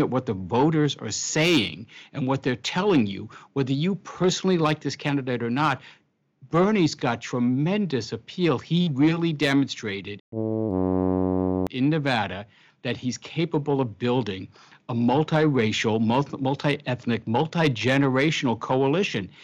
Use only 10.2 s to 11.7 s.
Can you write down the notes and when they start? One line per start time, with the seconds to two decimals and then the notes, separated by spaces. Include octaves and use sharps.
10.33 A2
10.70 F#2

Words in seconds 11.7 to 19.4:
in Nevada that he's capable of building a multiracial, multi ethnic, multi generational coalition.